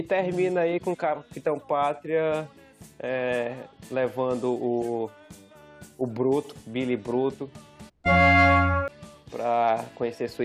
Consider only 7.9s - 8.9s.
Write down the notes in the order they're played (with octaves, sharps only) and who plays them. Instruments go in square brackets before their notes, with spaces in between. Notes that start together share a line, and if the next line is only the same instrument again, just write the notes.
[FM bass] F2 [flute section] C#4 [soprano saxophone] F5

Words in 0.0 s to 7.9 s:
termina aí com o Capitão Pátria é, levando o o Bruto, Billy Bruto,